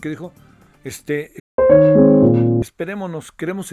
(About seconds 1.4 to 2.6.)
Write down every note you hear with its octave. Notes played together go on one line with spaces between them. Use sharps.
C5
D#3 C#5
G#3 C4
A#2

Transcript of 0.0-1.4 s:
qué dijo? Este,